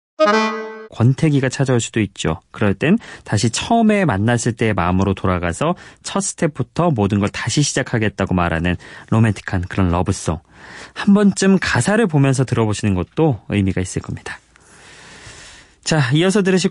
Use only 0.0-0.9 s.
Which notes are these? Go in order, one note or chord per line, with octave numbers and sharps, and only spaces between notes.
D#4
G#3
A3